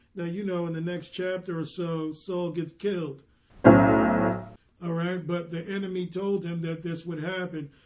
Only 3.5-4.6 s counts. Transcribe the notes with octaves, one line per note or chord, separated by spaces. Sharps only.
B1 A2 C#4 C5